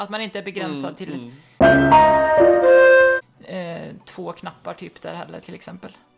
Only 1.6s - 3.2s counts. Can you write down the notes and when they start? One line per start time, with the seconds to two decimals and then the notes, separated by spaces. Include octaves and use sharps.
1.61 C#2 E5 G6
1.92 D#5 A#5
2.37 F4 D5
2.62 C5